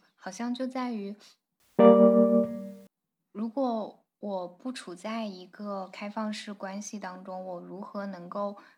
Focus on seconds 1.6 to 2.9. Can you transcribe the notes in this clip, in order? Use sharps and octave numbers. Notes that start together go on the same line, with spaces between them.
G3 A#3 D5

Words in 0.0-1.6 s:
好像就在于，